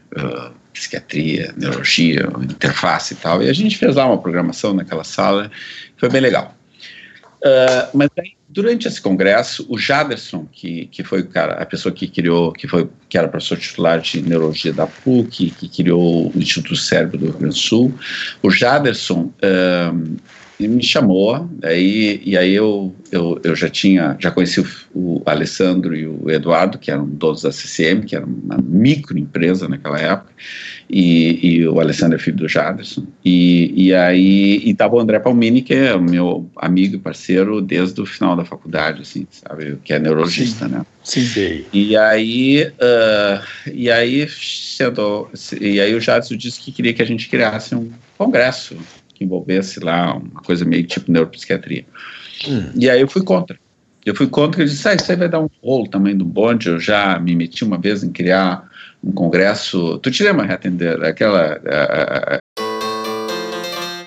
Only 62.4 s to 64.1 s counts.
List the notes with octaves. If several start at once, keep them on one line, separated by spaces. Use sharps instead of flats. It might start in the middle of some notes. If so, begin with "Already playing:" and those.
A2 B4
A2 C5
A2 D5
F3 C5
F3
C5
D5
F3
C5